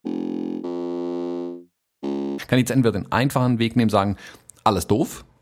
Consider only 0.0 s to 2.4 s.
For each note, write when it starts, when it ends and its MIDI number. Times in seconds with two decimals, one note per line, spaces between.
0.05 0.58 29
0.63 1.59 41
2.02 2.36 37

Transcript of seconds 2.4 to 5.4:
Kann ich jetzt entweder den einfachen Weg nehmen, sagen, alles doof,